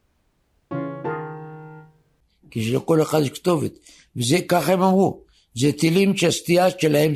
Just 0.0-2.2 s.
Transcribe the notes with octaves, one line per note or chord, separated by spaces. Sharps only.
C#3 E3 C#4 F4
D#3 F4 G#4 A#4 A5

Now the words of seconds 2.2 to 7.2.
כי שלכל אחד יש כתובת. וזה, ככה הם אמרו, זה טילים שהסטייה שלהם